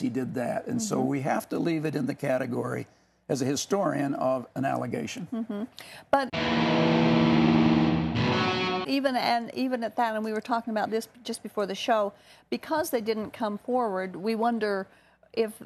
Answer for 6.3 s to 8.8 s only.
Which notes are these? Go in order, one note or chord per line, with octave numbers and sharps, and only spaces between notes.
D#2 E3
D2 B2
F#3 F#4